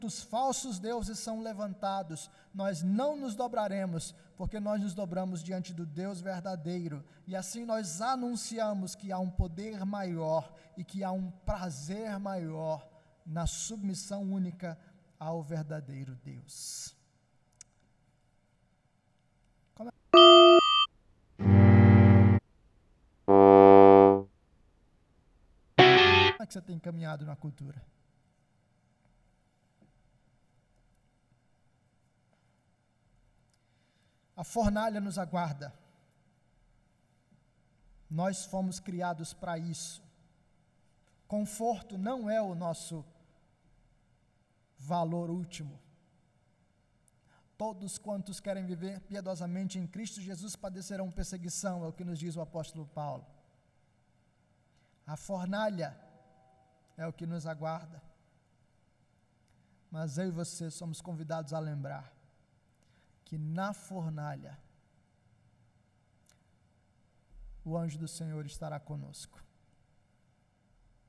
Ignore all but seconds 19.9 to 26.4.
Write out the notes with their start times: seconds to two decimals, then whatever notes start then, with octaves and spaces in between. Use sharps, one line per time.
20.14 F4 E5 D6 D#6 G7
21.42 G2 A#2
23.29 G2
25.79 C3 E4 F#4
25.97 G4 A5